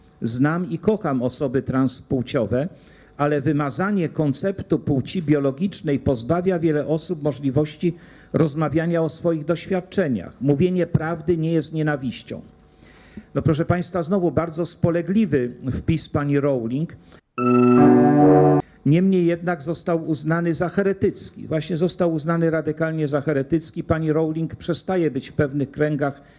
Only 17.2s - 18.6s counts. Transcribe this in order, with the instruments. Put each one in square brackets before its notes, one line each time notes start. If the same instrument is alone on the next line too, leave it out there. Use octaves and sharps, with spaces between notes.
[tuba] B2 [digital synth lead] E6
[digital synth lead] D3
[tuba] F#2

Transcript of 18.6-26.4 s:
niemniej jednak został uznany za heretycki. Właśnie został uznany radykalnie za heretycki. Pani Rowling przestaje być w pewnych kręgach